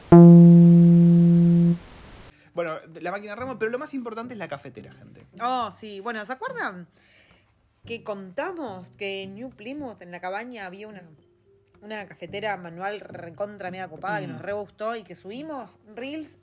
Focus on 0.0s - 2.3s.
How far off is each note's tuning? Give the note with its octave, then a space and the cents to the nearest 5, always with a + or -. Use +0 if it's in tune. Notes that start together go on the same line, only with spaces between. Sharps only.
F3 -35